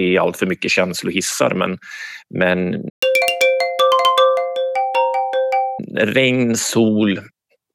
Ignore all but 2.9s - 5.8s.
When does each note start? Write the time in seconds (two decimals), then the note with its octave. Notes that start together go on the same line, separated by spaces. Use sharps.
3.02 C5 F7
3.15 D7
3.22 F5
3.28 F7
3.41 C5 D7
3.60 F5
3.79 C5 D6
3.92 C6
3.99 F5
4.05 C6
4.18 C5 D6
4.37 F5
4.56 C5
4.75 G5
4.95 C5 A#5
5.14 G5
5.33 C5
5.52 G5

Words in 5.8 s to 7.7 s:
regn, sol,